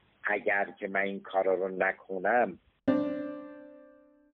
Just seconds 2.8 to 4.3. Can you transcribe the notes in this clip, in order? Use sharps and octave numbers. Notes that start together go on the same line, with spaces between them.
C4 D4